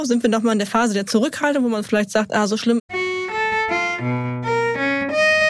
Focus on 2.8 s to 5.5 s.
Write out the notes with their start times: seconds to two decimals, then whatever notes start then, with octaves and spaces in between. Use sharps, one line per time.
2.92 F#4
3.32 A4
3.70 F4
4.02 B2
4.44 A#4
4.78 C#4
5.12 D#5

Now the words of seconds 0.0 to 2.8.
Sind wir nochmal in der Phase der Zurückhaltung, wo man vielleicht sagt, ah, so schlimm